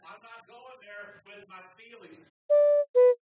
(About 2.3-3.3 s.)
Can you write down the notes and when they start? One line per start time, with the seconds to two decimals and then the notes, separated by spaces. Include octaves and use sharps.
2.50 D5
2.95 B4